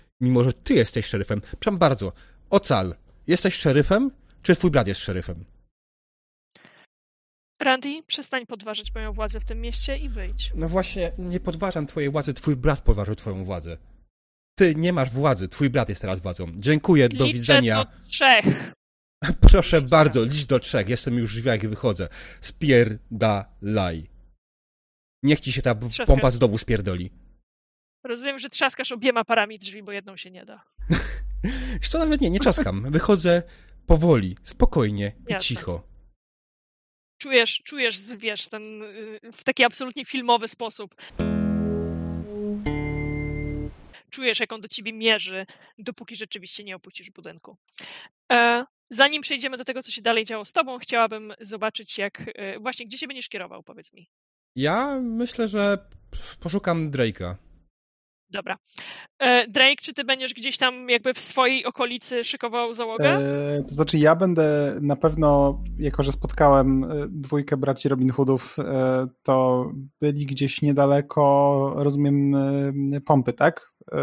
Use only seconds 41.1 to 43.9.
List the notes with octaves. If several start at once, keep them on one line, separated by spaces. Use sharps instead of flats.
E2 G#3
D1 D3 C7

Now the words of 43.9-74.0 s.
czujesz, jak on do ciebie mierzy, dopóki rzeczywiście nie opuścisz budynku. E, zanim przejdziemy do tego, co się dalej działo z tobą, chciałabym zobaczyć, jak e, właśnie, gdzie się będziesz kierował, powiedz mi. Ja myślę, że poszukam Drake'a. Dobra. E, Drake, czy ty będziesz gdzieś tam jakby w swojej okolicy szykował załogę? E, to znaczy, ja będę na pewno, jako że spotkałem e, dwójkę braci Robin Hoodów, to byli gdzieś niedaleko, rozumiem, pompy, tak?